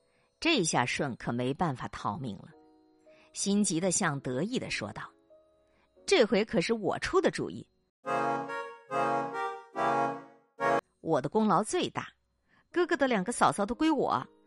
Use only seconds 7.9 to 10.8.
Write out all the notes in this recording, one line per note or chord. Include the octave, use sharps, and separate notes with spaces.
C#3 E3 A#3 C#4 G#4 C5
A#4 C#5
C#3 E3 A#3 C#4 G#4 C5
G4 A#4
C#3 E3 A#3 C#4 E4 G4
C#3 E3 A#3 C#4 A#4 C#5